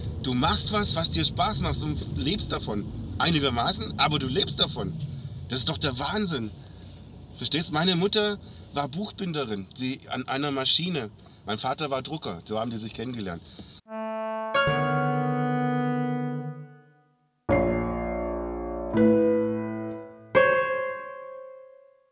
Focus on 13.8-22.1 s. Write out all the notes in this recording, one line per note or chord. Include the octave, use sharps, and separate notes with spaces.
A3
C#5 F6
D3 D#3 B3
A#1 C#5 C7
A2 B4
C5 C#5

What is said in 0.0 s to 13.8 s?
Du machst was, was dir Spaß macht und lebst davon. Einigermaßen, aber du lebst davon. Das ist doch der Wahnsinn. Verstehst? Meine Mutter war Buchbinderin, sie an einer Maschine. Mein Vater war Drucker, so haben die sich kennengelernt.